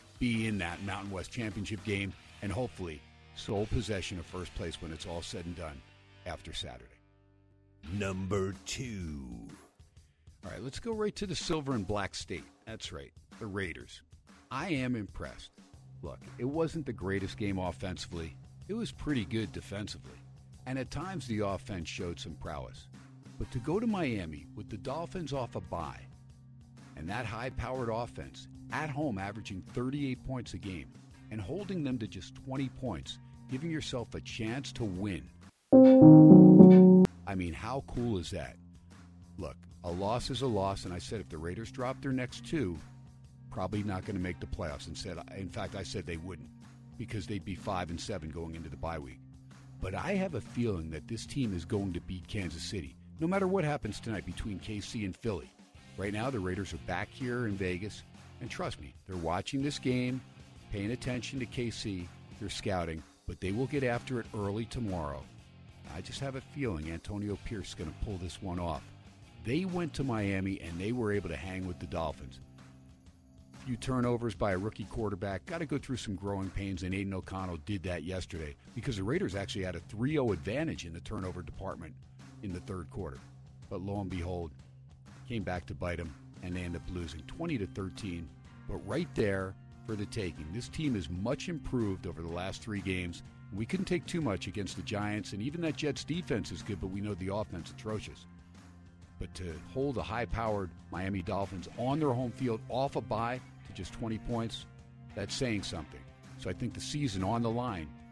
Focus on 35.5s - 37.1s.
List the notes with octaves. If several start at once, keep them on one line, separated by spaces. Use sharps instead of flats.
C4
D#3
F#3
F#3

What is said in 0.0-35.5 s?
be in that Mountain West Championship game and hopefully sole possession of first place when it's all said and done after Saturday. Number two. All right, let's go right to the silver and black state. That's right, the Raiders. I am impressed. Look, it wasn't the greatest game offensively, it was pretty good defensively. And at times the offense showed some prowess. But to go to Miami with the Dolphins off a bye and that high powered offense at home averaging 38 points a game and holding them to just 20 points, giving yourself a chance to win.